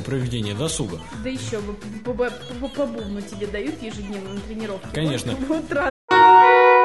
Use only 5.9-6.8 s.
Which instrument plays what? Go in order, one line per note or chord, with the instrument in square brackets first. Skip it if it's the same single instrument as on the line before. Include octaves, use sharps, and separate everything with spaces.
[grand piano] F#4 [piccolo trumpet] A#4
[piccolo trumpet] B4